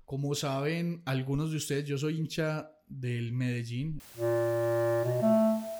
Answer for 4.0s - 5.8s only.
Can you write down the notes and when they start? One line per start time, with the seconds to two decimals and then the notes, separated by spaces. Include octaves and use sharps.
4.17 A#2
5.05 B2
5.21 A3